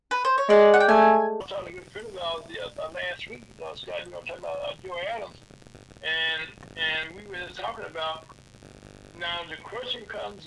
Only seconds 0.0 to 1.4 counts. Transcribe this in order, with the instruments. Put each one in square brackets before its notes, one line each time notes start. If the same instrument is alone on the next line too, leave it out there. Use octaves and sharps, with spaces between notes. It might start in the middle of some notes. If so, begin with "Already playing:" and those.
[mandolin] B4
C5
C#5
[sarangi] G#3 [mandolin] D5
[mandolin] F#5
G5
[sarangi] A3 [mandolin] G#5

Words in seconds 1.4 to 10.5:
was talking to a good friend of ours the, uh, last week, uh, Scott, you know, talking about uh, Joe Adams, and and we were just talking about now the question comes